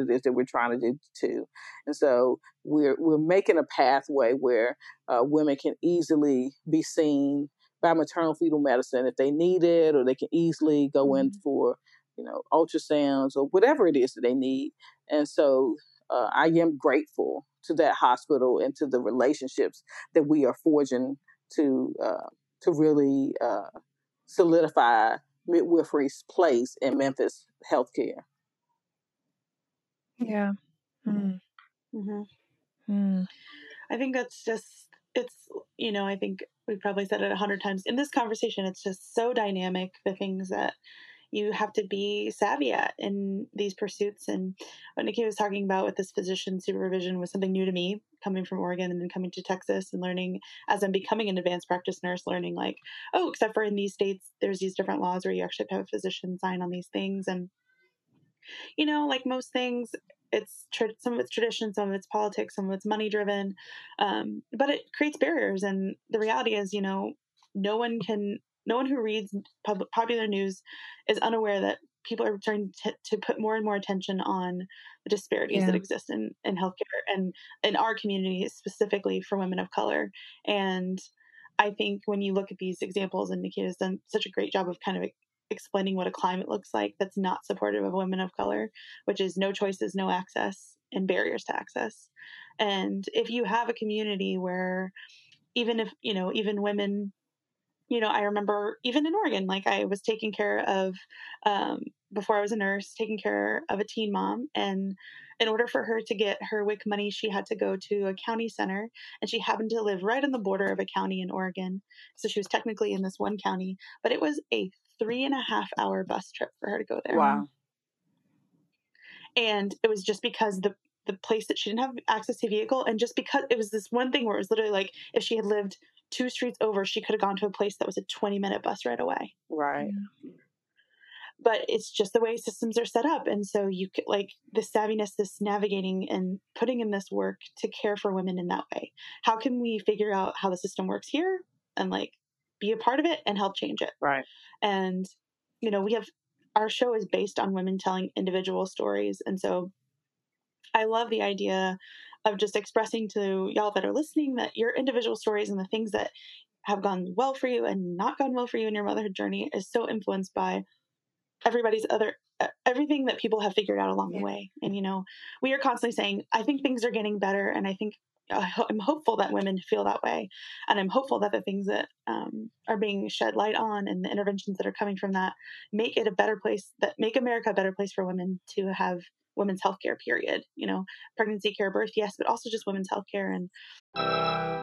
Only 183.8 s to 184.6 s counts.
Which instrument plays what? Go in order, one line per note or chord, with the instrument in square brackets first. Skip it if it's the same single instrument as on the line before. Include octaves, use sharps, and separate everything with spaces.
[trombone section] C2 E3 [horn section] G4 B4 G5 [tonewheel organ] E6